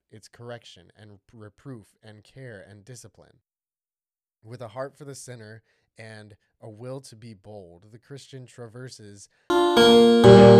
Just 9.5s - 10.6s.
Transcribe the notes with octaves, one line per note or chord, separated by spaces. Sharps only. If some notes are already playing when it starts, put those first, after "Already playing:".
Already playing: D4 F4
A#3
A#2 G3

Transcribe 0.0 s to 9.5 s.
It's correction and reproof and care and discipline. With a heart for the sinner and a will to be bold, the Christian traverses